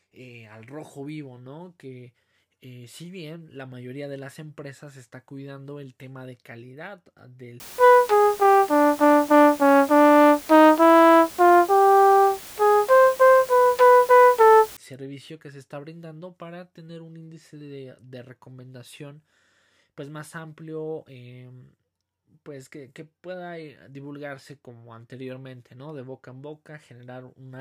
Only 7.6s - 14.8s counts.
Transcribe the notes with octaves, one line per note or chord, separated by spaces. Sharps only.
B4
G#4
G4
D4
D4
D4
C#4
D4
D#4
E4
F4
G4
G#4
C5
C5
B4
B4
B4
A4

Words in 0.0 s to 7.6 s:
al rojo vivo, ¿no? Que eh, si bien la mayoría de las empresas está cuidando el tema de calidad del